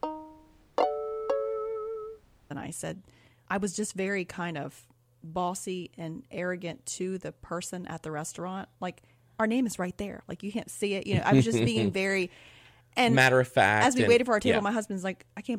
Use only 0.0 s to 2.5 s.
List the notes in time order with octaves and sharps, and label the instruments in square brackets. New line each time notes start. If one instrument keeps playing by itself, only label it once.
[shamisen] D#4
[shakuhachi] A4 [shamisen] D5 F5 F#5
[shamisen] C#5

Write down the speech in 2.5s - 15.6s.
and I said, I was just very kind of bossy and arrogant to the person at the restaurant. Like, our name is right there. Like, you can't see it. You know, I was just being very. And Matter of fact. as we and- waited for our table, yeah. my husband's like, I can't